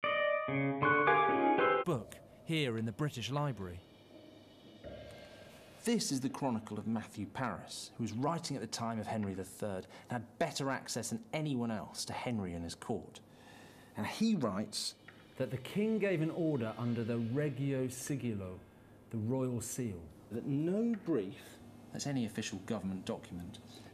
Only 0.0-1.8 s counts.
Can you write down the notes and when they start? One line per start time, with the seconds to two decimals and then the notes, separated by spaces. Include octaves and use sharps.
0.04 D5 D#5
0.48 C#3
0.82 D3 C6 C#6 F#6
1.07 G4 A#4 F5 G#5 D6
1.29 C#4 D#4 F4 G#4
1.58 G4 B4 C5 C6 E6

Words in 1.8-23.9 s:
book here in the British Library. This is the chronicle of Matthew Paris, who was writing at the time of Henry III and had better access than anyone else to Henry and his court. And he writes that the king gave an order under the Regio Sigillo, the royal seal, that no brief, that's any official government document,